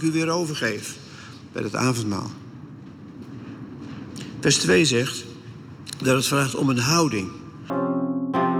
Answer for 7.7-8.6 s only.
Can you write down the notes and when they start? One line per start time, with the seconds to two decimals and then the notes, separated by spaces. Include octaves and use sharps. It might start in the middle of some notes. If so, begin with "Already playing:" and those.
Already playing: C3 F3 C4 C#4
8.34 C3 F3 C4